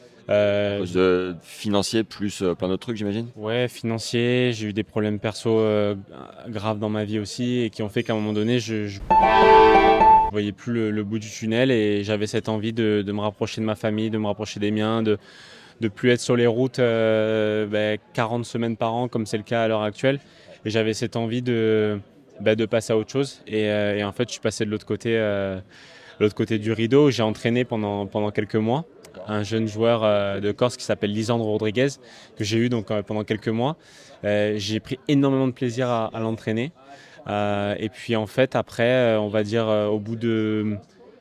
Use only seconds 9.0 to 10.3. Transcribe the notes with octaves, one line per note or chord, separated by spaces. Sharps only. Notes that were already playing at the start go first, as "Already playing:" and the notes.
A5
A3 E4 G4 G5
A5
G5
G5
A5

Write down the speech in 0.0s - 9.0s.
À Euh, cause de financier plus plein d'autres trucs, j'imagine Ouais, financier, j'ai eu des problèmes perso graves dans ma vie aussi et qui ont fait qu'à un moment donné, je, je